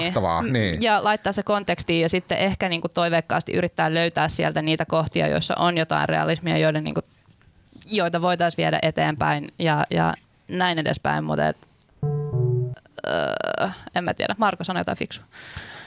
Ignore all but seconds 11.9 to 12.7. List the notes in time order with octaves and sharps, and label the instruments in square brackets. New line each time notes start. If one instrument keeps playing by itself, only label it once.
[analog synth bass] D3
B2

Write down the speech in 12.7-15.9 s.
öö, en mä tiedä. Marko sanoi jotain fiksua.